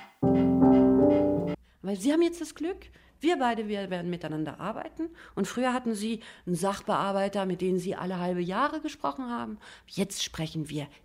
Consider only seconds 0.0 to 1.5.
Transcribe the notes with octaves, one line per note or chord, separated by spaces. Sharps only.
F2 C3 G3 C4 G4
C2 C3 G3 C4 G4
G2 D3 G3 D4 G#4
D3 F3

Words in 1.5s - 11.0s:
Weil Sie haben jetzt das Glück, wir beide wir werden miteinander arbeiten. Und früher hatten Sie einen Sachbearbeiter, mit dem Sie alle halbe Jahre gesprochen haben. Jetzt sprechen wir